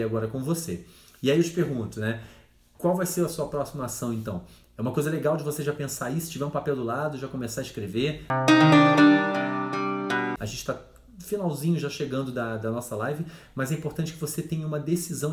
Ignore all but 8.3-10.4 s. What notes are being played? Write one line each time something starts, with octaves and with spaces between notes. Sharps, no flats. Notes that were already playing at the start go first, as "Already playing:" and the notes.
Already playing: C3
D#4
D#3
D4
G3 D4
C3
G3
B2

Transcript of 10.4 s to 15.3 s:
A gente está finalzinho já chegando da, da nossa live, mas é importante que você tenha uma decisão